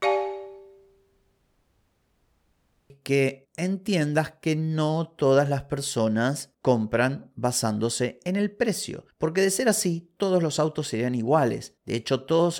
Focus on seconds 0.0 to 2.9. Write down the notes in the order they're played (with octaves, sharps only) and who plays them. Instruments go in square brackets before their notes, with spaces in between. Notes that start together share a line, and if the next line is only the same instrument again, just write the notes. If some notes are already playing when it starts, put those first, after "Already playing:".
[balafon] G4 D5 F5 G#5 A5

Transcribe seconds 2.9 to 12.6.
que entiendas que no todas las personas compran basándose en el precio, porque de ser así, todos los autos serían iguales. De hecho, todos